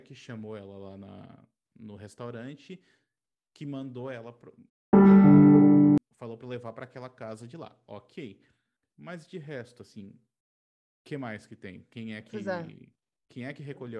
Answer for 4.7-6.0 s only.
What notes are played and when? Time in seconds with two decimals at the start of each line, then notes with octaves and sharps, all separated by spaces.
4.93 G3 A4
5.24 D3
5.54 A4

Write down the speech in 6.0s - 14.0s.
falou pra levar pra aquela casa de lá, ok. Mas de resto, assim, que mais que tem? Quem é que, é. quem é que recolheu